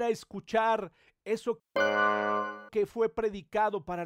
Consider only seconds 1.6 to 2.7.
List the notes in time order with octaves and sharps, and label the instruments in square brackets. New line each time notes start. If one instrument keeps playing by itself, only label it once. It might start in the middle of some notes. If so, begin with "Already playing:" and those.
[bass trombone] G#2 [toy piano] C#5 [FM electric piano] C6 D6 F#6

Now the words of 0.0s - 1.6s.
a escuchar eso